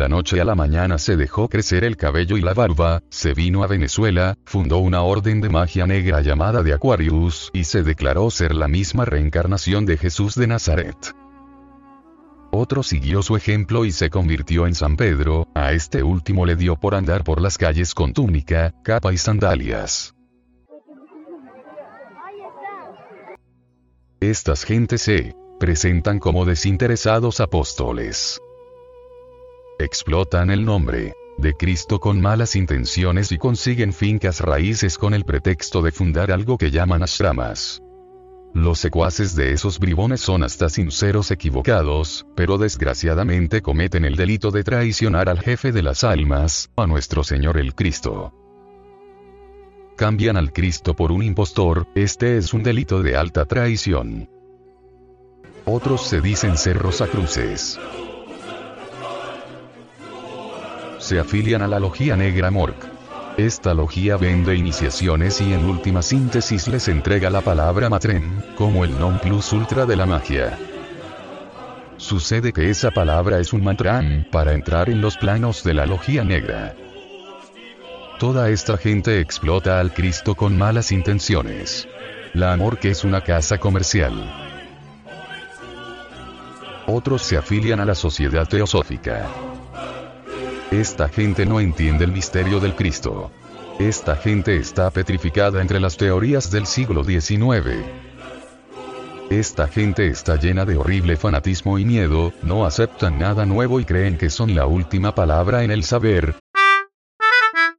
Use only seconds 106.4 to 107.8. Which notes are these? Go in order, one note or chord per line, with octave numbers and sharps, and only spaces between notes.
G4
A4
B4
A4
E4